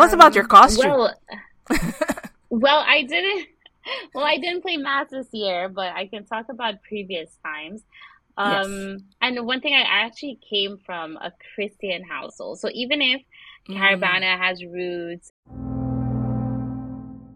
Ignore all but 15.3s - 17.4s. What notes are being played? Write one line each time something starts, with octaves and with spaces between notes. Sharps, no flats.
B1 E2 A2 C4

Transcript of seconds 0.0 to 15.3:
us about your costume. Well, well, I didn't. well, I didn't play mas this year, but I can talk about previous times. Um, yes. And one thing, I actually came from a Christian household. So even if mm. Caribana has roots